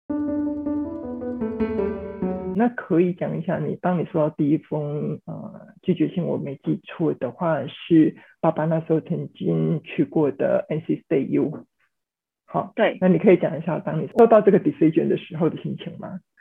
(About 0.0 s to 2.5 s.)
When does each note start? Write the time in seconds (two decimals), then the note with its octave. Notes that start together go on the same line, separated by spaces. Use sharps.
0.10 D4
0.28 D4
0.46 D4
0.66 D4
0.85 E4
1.03 B3
1.21 B3
1.41 A3
1.60 A3
1.78 G3
2.22 F#3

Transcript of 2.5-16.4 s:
那可以讲一下你，你当你收到第一封呃拒绝信，我没记错的话，是爸爸那时候曾经去过的 NC State U。好，对。那你可以讲一下，当你收到这个 decision 的时候的心情吗？